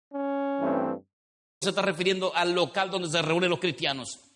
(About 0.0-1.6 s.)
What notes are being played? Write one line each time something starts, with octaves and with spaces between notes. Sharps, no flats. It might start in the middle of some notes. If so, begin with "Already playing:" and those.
C#4
G2 E3 A3 C4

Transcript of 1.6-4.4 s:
se está refiriendo al local donde se reúnen los cristianos?